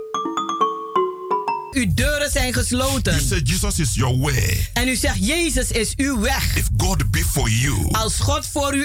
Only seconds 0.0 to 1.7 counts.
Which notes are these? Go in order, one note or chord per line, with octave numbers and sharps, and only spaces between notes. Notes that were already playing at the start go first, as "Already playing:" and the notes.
Already playing: A4
D6
E4
D#6
D6
A4 C#6
F#4 C6
G#4 B5
A#5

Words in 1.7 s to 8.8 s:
uw deuren zijn you gesloten. say Jesus is your way. En u zegt Jezus is uw weg. If God be for you, Als God voor u